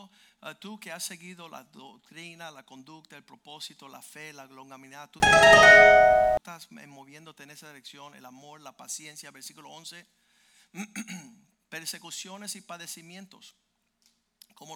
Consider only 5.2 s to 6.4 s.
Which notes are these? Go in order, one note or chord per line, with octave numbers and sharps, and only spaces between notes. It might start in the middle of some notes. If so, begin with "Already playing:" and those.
G#5
E5
A#5
D#5
F#5